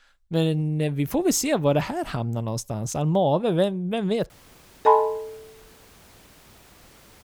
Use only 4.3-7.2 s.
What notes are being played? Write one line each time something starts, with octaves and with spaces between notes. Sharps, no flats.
A4 D#5 G#5 A5 B5 C6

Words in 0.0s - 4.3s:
Men eh, vi får väl se var det här hamnar någonstans. Almave, vem, vem vet?